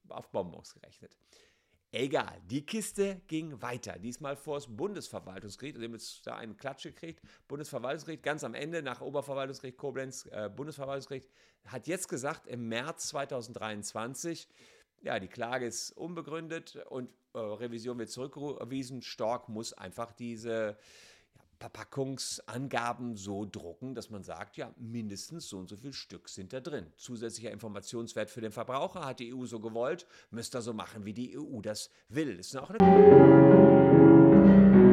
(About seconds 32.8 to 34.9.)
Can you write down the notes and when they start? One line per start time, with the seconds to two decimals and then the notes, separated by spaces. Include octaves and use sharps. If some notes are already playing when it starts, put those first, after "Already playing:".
Already playing: F#2 G4
32.96 G#4
33.11 C#3 E3
33.24 G4
33.51 F#2
33.91 C#3 E3
34.32 C2
34.73 B2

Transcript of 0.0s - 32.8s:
auf Bonbons gerechnet. Egal, die Kiste ging weiter. Diesmal vor das Bundesverwaltungsgericht. Also, wir haben jetzt da einen Klatsch gekriegt. Bundesverwaltungsgericht, ganz am Ende, nach Oberverwaltungsgericht Koblenz, äh, Bundesverwaltungsgericht, hat jetzt gesagt, im März 2023, ja, die Klage ist unbegründet und äh, Revision wird zurückgewiesen. Stork muss einfach diese Verpackungsangaben so drucken, dass man sagt, ja, mindestens so und so viel Stück sind da drin. Zusätzlicher Informationswert für den Verbraucher hat die EU so gewollt, müsst ihr so machen, wie die EU das will. Das ist auch eine